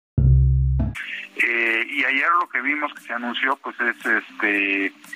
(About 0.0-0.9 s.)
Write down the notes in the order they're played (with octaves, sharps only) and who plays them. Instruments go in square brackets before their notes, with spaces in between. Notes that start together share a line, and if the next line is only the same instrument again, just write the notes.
[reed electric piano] C2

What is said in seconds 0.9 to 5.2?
Eh, y ayer lo que vimos que se anunció, pues es este